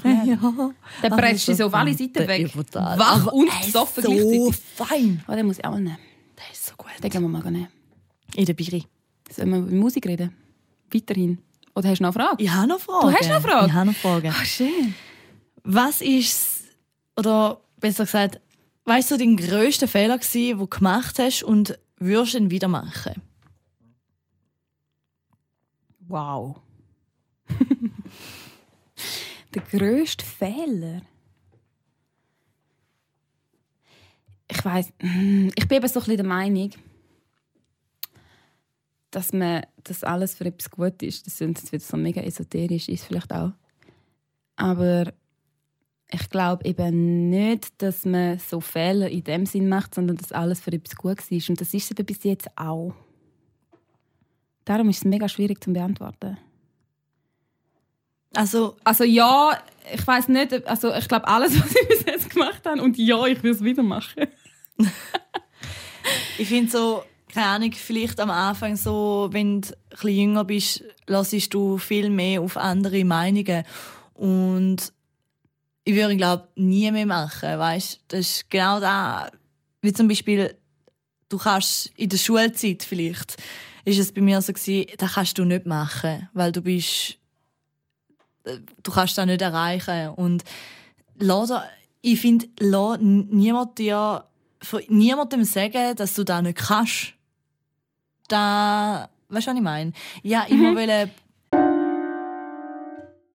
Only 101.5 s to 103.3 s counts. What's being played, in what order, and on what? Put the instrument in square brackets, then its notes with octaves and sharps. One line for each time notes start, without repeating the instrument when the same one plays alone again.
[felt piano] D4 D#4 F4 F#5